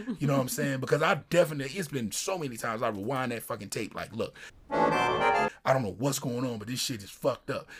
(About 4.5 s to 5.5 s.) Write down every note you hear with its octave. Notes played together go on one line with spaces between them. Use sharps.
D#2 E3 F3 A3 C#4 D4
B2 F#3 A5 C6 D6 G6
E2 A2 A3
C4 G#4 A#4 D5 G5
D2 G#4 F5 A5 F6